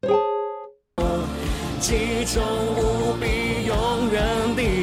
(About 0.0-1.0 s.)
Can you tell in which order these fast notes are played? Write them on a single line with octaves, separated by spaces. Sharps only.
C5 C#5 G#4 G5 A5